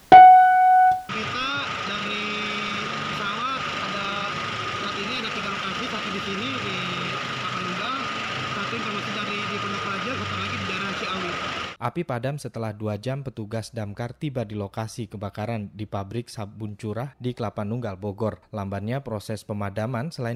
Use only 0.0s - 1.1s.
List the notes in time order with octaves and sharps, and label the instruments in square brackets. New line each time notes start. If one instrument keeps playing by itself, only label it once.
[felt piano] F#5